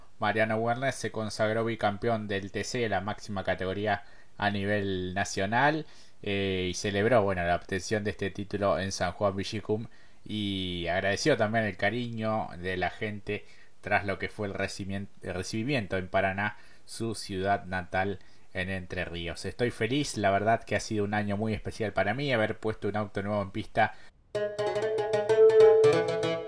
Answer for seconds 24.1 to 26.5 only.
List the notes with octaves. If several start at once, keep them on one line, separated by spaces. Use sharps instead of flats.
G#3
G#3
F#3
G#3
A3
G#3
G#3
A3
A3
G#3
D3
E3
E3
E3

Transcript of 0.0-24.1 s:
Mariano Werner, se consagró bicampeón del TC, la máxima categoría a nivel nacional, eh, y celebró bueno, la obtención de este título en San Juan Villicum y agradeció también el cariño de la gente tras lo que fue el recibimiento en Paraná, su ciudad natal en Entre Ríos. Estoy feliz, la verdad que ha sido un año muy especial para mí, haber puesto un auto nuevo en pista